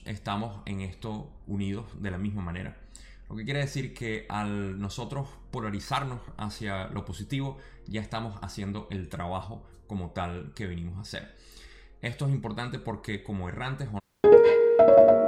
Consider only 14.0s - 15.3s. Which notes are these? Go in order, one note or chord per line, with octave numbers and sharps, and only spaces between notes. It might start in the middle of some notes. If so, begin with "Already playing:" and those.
G#4
A#4
E5
C#5
E5
E5